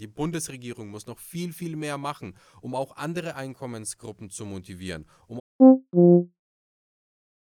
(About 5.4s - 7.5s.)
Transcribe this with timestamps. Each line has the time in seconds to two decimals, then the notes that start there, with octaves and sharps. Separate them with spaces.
5.61 C4
5.95 F3